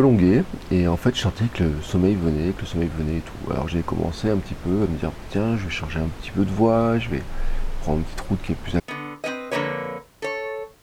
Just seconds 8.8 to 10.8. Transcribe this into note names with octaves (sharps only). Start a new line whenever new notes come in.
D3 B3
C4 C#4 B4 D#5
F2 D3 E3 A#3 B4 C#5
A4 C#5